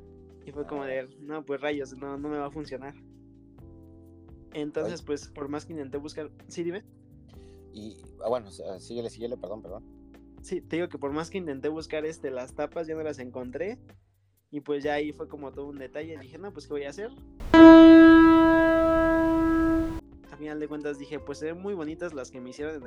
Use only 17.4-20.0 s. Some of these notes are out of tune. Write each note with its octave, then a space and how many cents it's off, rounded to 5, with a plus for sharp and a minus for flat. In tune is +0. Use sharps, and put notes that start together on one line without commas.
E4 -20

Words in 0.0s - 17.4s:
Y fue como de, no, pues rayos, no, no me va a funcionar. Entonces, pues por más que intenté buscar, sí, dime. Y ah, bueno, síguele, síguele, perdón, perdón. Sí, te digo que por más que intenté buscar este, las tapas, ya no las encontré. Y pues ya ahí fue como todo un detalle. Dije, no, pues ¿qué voy a hacer?